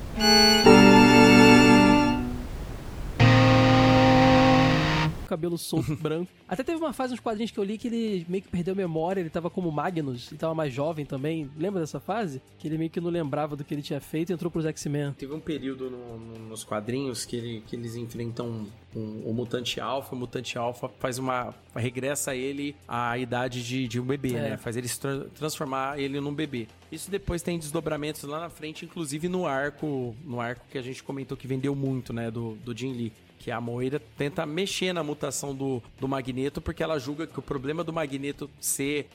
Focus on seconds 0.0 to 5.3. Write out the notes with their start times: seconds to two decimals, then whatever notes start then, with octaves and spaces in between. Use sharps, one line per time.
0.16 A3 G#4 F#6
0.66 B2 G3 D4 A4 A5 A#5 F6
3.20 A#2 D#3 F3 C4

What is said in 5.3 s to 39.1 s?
cabelo solto, branco. Até teve uma fase nos quadrinhos que eu li que ele meio que perdeu a memória, ele tava como Magnus, ele tava mais jovem também. Lembra dessa fase? Que ele meio que não lembrava do que ele tinha feito e entrou pros X-Men. Teve um período no- no- nos quadrinhos que, ele- que eles enfrentam um, um mutante alfa, o mutante alfa faz uma. regressa ele à idade de, de um bebê, É. né? Faz ele se tra- transformar ele num bebê. Isso depois tem desdobramentos lá na frente, inclusive no arco, no arco que a gente comentou que vendeu muito, né? Do, do Jin Lee. Que a Moira tenta mexer na mutação do, do Magneto, porque ela julga que o problema do Magneto ser